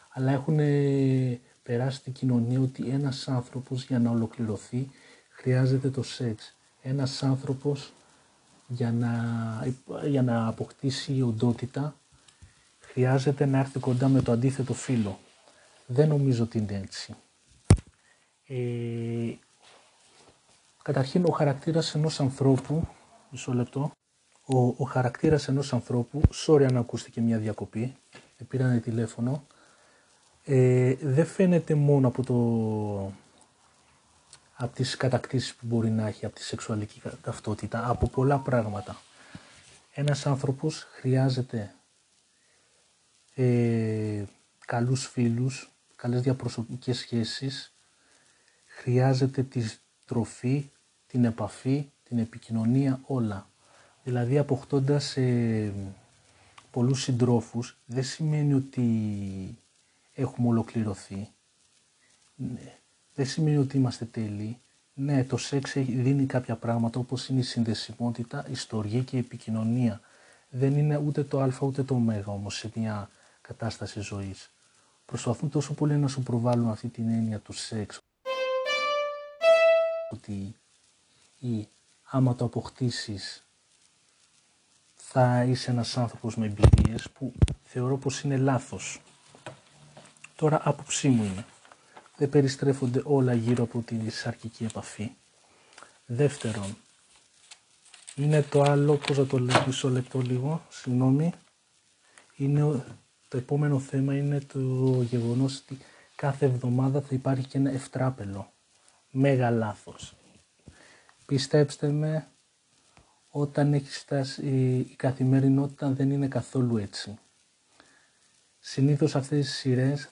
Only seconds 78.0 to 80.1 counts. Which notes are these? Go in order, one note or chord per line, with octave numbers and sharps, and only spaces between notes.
C5
D5
E5